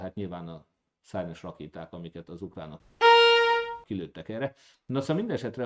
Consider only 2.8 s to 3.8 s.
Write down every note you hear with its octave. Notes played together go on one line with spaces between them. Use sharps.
A#4